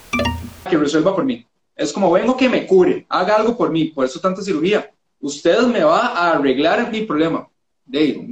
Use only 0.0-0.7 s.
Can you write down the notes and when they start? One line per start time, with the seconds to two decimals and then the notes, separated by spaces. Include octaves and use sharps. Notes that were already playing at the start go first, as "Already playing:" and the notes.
0.13 D6
0.19 D5
0.25 A#5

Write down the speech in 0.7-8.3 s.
que resuelva por mí. Es como vengo que me cure, haga algo por mí, por eso tanta cirugía. Usted me va a arreglar mi problema. De un